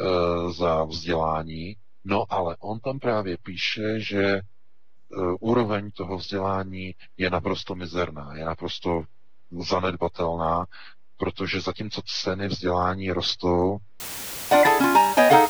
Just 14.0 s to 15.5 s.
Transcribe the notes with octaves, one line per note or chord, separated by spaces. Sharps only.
D4 F4 D5 F#5
E4 G#4 A4 A5
C#4 F4
G3 G#5 A#5
B3 C#5 D#5 G5 G#5
D#4 F4 G#4 A4 F5 F#5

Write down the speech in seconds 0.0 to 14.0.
za vzdělání. No ale on tam právě píše, že e, úroveň toho vzdělání je naprosto mizerná, je naprosto zanedbatelná protože zatímco ceny vzdělání rostou,